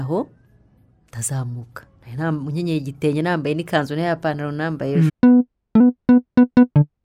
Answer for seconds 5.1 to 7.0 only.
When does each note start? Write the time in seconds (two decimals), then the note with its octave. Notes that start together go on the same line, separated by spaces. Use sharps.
5.23 B3
5.75 A3
5.80 B3
6.09 B3
6.37 B3
6.57 B3
6.76 D3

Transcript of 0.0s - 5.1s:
aho nam- nkenyeye igitenge nambaye n'ikanzu n'iya pantaro nambaye ejo